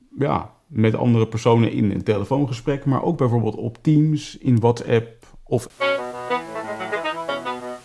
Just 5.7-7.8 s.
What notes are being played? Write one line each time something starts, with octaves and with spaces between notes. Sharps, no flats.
B2 C#4
B2
B2
E3 B3
A2
A3
A2 G#3
E3 F#3
G#3
E3
D#4
E3 E4
B2 C#4
B2 B3
B2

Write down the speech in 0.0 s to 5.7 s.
ja, met andere personen in een telefoongesprek, maar ook bijvoorbeeld op Teams, in WhatsApp of